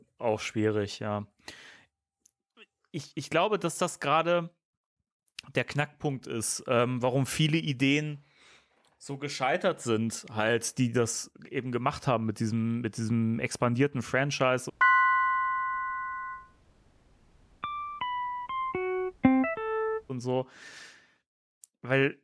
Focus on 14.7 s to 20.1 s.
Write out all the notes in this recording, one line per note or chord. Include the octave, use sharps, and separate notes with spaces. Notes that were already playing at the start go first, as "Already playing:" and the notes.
C6 F#6 B6
D6
B5
C6
F#4
C4
E5
A4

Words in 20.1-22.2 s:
und so. Weil